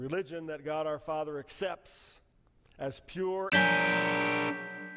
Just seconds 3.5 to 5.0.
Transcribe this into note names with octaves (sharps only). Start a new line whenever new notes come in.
F#3 D4 A#4 G#5 G6 B6 G7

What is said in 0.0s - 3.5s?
Religion that God our Father accepts as pure